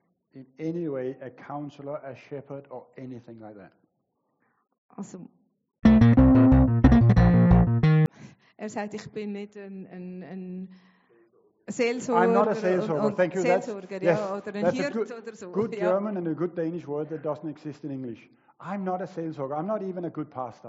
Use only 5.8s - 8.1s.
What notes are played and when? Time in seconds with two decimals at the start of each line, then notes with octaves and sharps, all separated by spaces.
5.85 C2 A3
6.01 A#2 A#3
6.17 C2 C4
6.35 A#2
6.51 C2
6.68 A#2
6.84 C2 C4
6.92 A#3
7.00 A#2
7.09 G3
7.16 A#1 F3
7.34 A#2
7.50 A#1
7.67 A#2
7.83 D#3